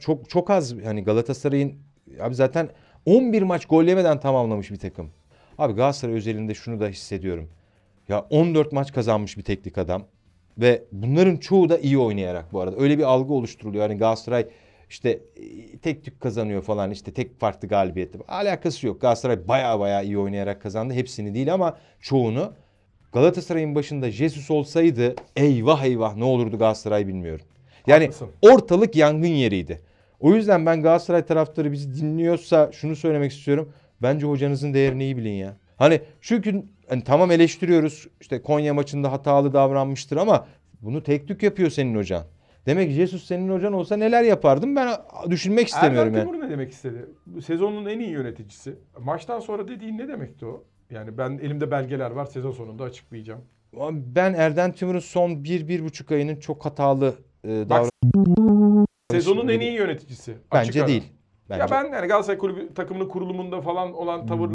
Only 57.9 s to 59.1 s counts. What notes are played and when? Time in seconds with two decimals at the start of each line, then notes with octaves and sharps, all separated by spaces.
58.03 B2
58.14 G3
58.26 F3
58.37 A3
58.49 G#3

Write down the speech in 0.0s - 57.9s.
çok çok az hani Galatasaray'ın abi zaten 11 maç gol yemeden tamamlamış bir takım. Abi Galatasaray özelinde şunu da hissediyorum. Ya 14 maç kazanmış bir teknik adam ve bunların çoğu da iyi oynayarak bu arada. Öyle bir algı oluşturuluyor. Hani Galatasaray işte e, tek tük kazanıyor falan işte tek farklı galibiyeti. Alakası yok. Galatasaray baya baya iyi oynayarak kazandı. Hepsini değil ama çoğunu. Galatasaray'ın başında Jesus olsaydı eyvah eyvah ne olurdu Galatasaray bilmiyorum. Yani Haklısın. ortalık yangın yeriydi. O yüzden ben Galatasaray taraftarı bizi dinliyorsa şunu söylemek istiyorum. Bence hocanızın değerini iyi bilin ya. Hani çünkü hani tamam eleştiriyoruz. İşte Konya maçında hatalı davranmıştır ama bunu tek tük yapıyor senin hocan. Demek ki Jesus senin hocan olsa neler yapardım ben düşünmek istemiyorum Erden yani. Timur ne demek istedi? Sezonun en iyi yöneticisi. Maçtan sonra dediğin ne demekti o? Yani ben elimde belgeler var sezon sonunda açıklayacağım. Ben Erden Timur'un son bir, bir buçuk ayının çok hatalı e, Bak davranışı.